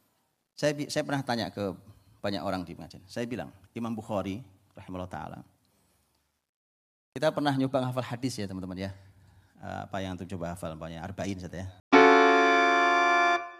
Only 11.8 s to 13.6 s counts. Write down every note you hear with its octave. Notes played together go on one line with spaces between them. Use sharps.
C#4 F4 F#4 A4 D6